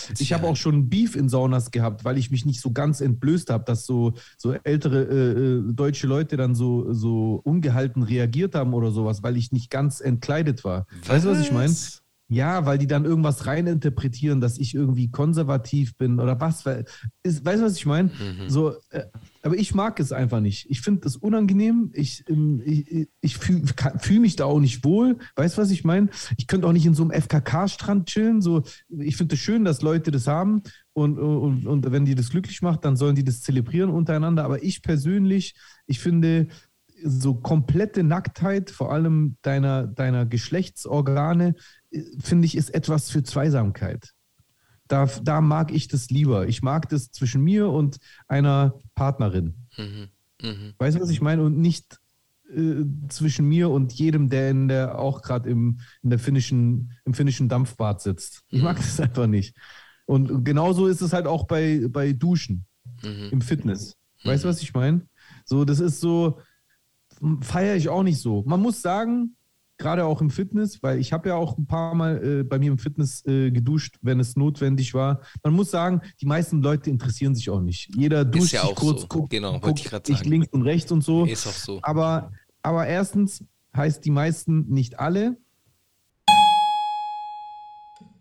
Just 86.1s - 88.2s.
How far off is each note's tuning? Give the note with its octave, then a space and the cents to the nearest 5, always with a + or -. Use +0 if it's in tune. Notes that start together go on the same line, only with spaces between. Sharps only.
G#5 +15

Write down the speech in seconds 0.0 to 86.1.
Ich habe auch schon Beef in Saunas gehabt, weil ich mich nicht so ganz entblößt habe, dass so, so ältere äh, äh, deutsche Leute dann so, so ungehalten reagiert haben oder sowas, weil ich nicht ganz entkleidet war. Weißt du, was ich meine? Ja, weil die dann irgendwas reininterpretieren, dass ich irgendwie konservativ bin oder was. Ist, weißt du, was ich meine? So, äh, aber ich mag es einfach nicht. Ich finde das unangenehm. Ich, ähm, ich, ich fühle fühl mich da auch nicht wohl. Weißt du, was ich meine? Ich könnte auch nicht in so einem FKK-Strand chillen. So, ich finde es schön, dass Leute das haben. Und, und, und wenn die das glücklich macht, dann sollen die das zelebrieren untereinander. Aber ich persönlich, ich finde, so komplette Nacktheit, vor allem deiner, deiner Geschlechtsorgane, finde ich, ist etwas für Zweisamkeit. Da, da mag ich das lieber. Ich mag das zwischen mir und einer Partnerin. Mhm. Weißt du, was ich meine? Und nicht äh, zwischen mir und jedem, der in der auch gerade im, in der finnischen, im finnischen Dampfbad sitzt. Ich mag das einfach nicht. Und genauso ist es halt auch bei, bei Duschen im Fitness. Weißt du, was ich meine? So, das ist so, feiere ich auch nicht so. Man muss sagen, gerade auch im Fitness, weil ich habe ja auch ein paar Mal äh, bei mir im Fitness äh, geduscht, wenn es notwendig war. Man muss sagen, die meisten Leute interessieren sich auch nicht. Jeder duscht ja sich auch kurz, so. guckt, Genau, guckt ich sich links und rechts und so. Ist auch so. Aber, aber erstens heißt die meisten nicht alle.